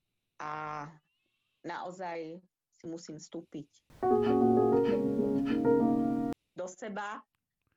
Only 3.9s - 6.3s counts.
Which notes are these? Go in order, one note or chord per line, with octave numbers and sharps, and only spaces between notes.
F#4
A#2 G#4
A#3 C#4 F#4
A#2 F#4
A#3 C#4 G#4
C#3 A#4
G#3 C#4
C#3
G#3 C#4
C#3
A#3 D#4
C#3 A#4
A#3 D#4